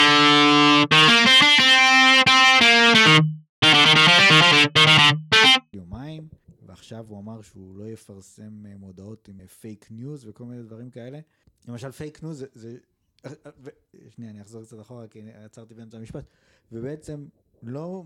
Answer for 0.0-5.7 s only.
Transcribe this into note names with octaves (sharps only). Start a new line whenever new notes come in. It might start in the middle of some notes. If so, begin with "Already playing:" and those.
Already playing: D3
D#3
A#3
C4
D4
C4
C4
A#3
A3
D#3
D#3
D3
D#3
D#3
F3
G3
D#3
F3
D3
D#3
D#3
D3
A3
C4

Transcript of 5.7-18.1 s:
יומיים, ועכשיו הוא אמר שהוא לא יפרסם אה, מודעות עם פייק אה, ניוז וכל מיני דברים כאלה. למשל פייק ניוז זה, זה ו... שנייה, אני אחזור קצת אחורה כי עצרתי באמצע המשפט, ובעצם לא